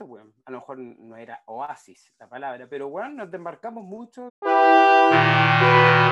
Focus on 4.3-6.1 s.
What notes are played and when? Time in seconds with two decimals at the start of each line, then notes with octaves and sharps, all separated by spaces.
4.45 E4 G4 B4
5.10 A#2 D#3
5.61 F#4 B4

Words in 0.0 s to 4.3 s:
weón. A lo mejor no era oasis la palabra, pero bueno, nos demarcamos mucho